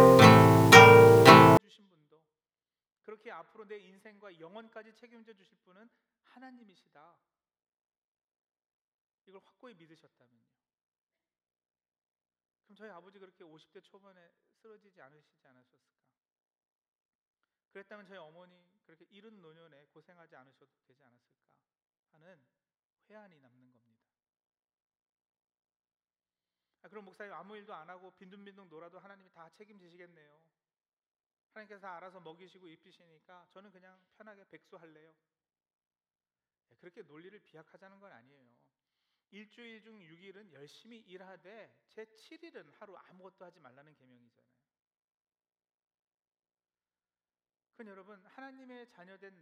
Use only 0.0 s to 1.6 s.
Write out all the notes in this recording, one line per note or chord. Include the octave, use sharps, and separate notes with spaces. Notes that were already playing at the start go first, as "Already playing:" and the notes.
Already playing: C3 F3 A#4 C5
A2 E3 A3
A2 G3 A#4
C3 E3 A3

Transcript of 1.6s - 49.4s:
주신 분도 그렇게 앞으로 내 인생과 영혼까지 책임져 주실 분은 하나님이시다. 이걸 확고히 믿으셨다면요. 그럼 저희 아버지 그렇게 50대 초반에 쓰러지지 않으시지 않으셨을까? 그랬다면 저희 어머니 그렇게 이른 노년에 고생하지 않으셔도 되지 않았을까 하는 회한이 남는 겁니다. 아, 그럼 목사님 아무 일도 안 하고 빈둥빈둥 놀아도 하나님이 다 책임지시겠네요. 하나님께서 다 알아서 먹이시고 입히시니까 저는 그냥 편하게 백수할래요. 네, 그렇게 논리를 비약하자는 건 아니에요. 일주일 중 6일은 열심히 일하되 제 7일은 하루 아무것도 하지 말라는 계명이잖아요. 그 여러분 하나님의 자녀된